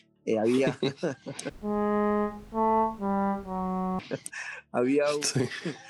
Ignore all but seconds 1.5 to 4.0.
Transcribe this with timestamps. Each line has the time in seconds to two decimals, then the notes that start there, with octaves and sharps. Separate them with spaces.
1.64 G#3
2.54 A3
3.01 G3
3.46 F#3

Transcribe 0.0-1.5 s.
eh, había,